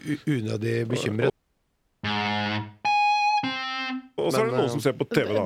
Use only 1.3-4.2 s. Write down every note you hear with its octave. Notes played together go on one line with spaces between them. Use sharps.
G#2
G#5
C4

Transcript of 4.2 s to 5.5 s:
Og, og så er det men, noen som eh, ser på TV, da.